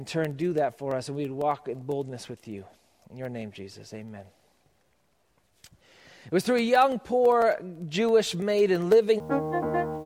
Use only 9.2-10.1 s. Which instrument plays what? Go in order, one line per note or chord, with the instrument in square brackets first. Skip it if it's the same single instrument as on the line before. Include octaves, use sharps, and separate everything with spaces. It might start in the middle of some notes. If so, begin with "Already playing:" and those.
Already playing: [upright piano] D#2
[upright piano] D#3 [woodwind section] C#4
[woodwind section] F4
[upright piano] D#2
[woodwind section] F4